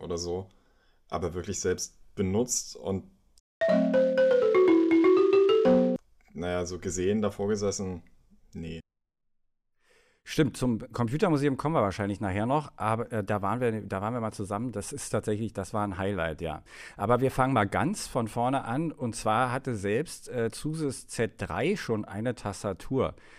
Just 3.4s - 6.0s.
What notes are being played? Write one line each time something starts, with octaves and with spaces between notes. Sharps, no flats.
E5
F#3 A3 C4 D#5
C5
C5
B4
A4
F#4
E4
E4
F#4
G4
G4
A4
F#3 B3 C5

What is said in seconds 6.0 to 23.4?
naja, so gesehen, davor gesessen, nee. Stimmt, zum Computermuseum kommen wir wahrscheinlich nachher noch, aber äh, da waren wir, da waren wir mal zusammen. Das ist tatsächlich, das war ein Highlight, ja. Aber wir fangen mal ganz von vorne an. Und zwar hatte selbst äh, Zusys Z3 schon eine Tastatur